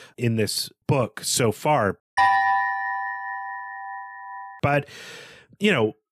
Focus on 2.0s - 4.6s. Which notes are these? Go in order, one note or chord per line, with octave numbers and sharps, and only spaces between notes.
G5 B5 A6 A#6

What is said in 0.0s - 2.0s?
in this book so far.